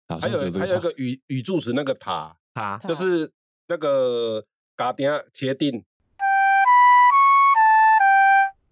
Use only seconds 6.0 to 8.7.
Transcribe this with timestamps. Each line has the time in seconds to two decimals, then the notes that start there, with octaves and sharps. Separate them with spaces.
6.22 G5
6.66 B5
7.11 C#6
7.56 A5
8.00 G5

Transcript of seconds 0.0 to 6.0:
还有只这塔还有一个语语助词那个塔，塔就是那个嘎丁铁定